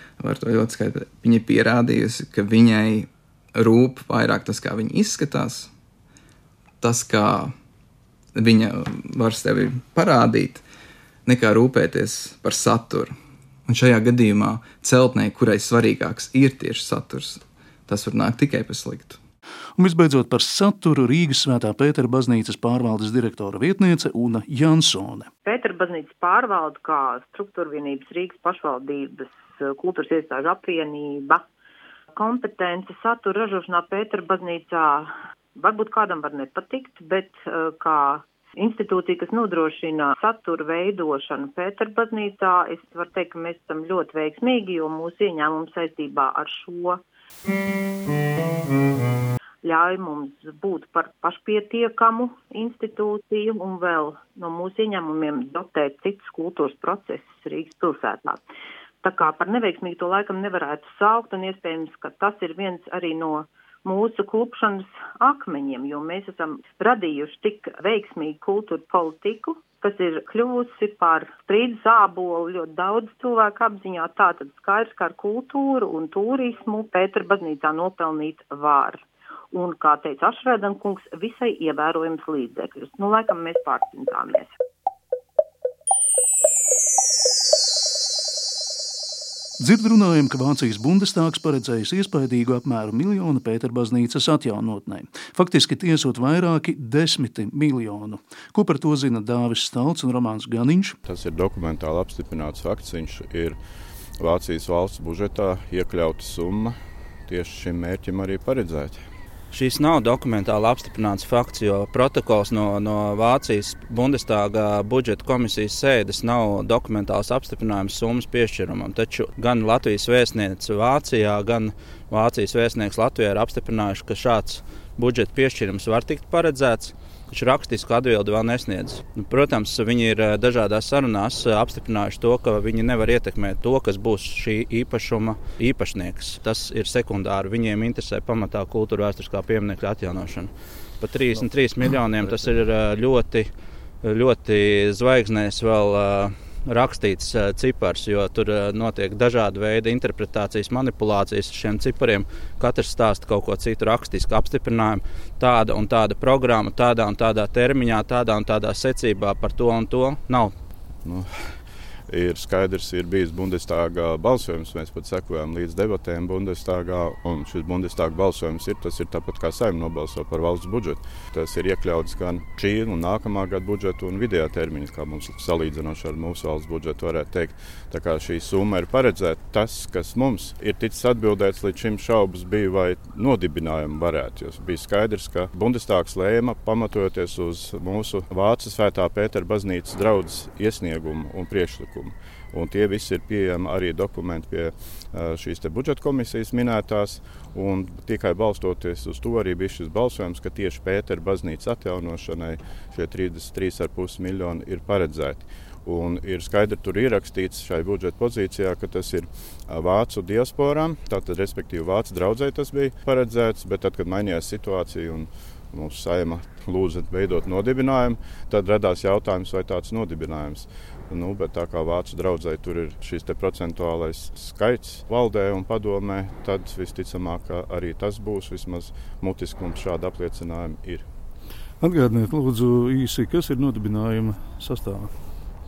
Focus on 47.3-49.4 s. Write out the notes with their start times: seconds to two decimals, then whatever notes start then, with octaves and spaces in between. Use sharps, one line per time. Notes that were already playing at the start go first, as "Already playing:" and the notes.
47.46 G3
48.07 D3
48.37 E3
48.68 C#3
48.99 B2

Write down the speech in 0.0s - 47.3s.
varu to ļoti skaidri. Viņa ir pierādījusi, ka viņai rūp vairāk tas, kā viņa izskatās, tas, kā viņa var sevi parādīt, nekā rūpēties par saturu. Un šajā gadījumā celtnē, kurai svarīgāks ir tieši saturs, tas var nākt tikai par sliktu. Un visbeidzot par saturu Rīgas Svētā Pētera baznīcas pārvaldes direktora vietniece Una Jansone. Pētera baznīcas pārvalde kā struktūra vienības Rīgas pašvaldības eh, kultūras iestāžu apvienība kompetence satura ražošanā Pētera baznīcā varbūt kādam var nepatikt, bet eh, kā institūcija, kas nodrošina satura veidošanu Pēterbaznīcā. Es varu teikt, ka mēs esam ļoti veiksmīgi, jo mūsu ieņēmums saistībā ar šo